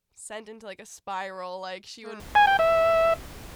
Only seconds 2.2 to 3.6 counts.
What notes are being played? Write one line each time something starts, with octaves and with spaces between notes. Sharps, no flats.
G#5
G5
E5